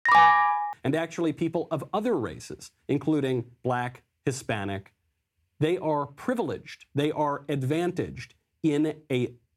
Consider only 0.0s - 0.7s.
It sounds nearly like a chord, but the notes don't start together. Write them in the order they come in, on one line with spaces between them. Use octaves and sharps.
A#6 B5 D6 G#5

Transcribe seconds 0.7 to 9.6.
And actually, people of other races, including black, Hispanic, they are privileged, they are advantaged in a